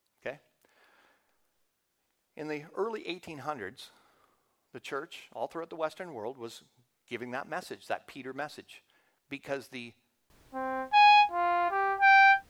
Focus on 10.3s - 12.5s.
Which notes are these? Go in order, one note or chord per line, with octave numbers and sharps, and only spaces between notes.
C4
G#5
F4
G4
G5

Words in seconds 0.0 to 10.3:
Okay? In the early 1800s, the church, all throughout the Western world, was giving that message, that Peter message, because the